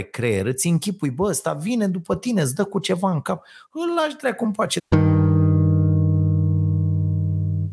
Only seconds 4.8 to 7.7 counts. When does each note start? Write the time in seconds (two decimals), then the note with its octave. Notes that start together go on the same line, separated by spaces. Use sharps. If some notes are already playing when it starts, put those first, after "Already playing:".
4.92 G2 D#3